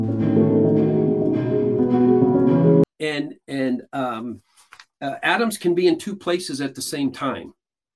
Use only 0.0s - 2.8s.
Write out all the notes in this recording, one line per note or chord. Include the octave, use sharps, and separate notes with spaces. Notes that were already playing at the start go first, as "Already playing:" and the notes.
Already playing: A2
C#4
D#3
A3
D#3
D#4
F#4
G#3
C#3
D#4
B2
G#3
B2
B3
F#4
G#3
C#3
C#4
E3
G#3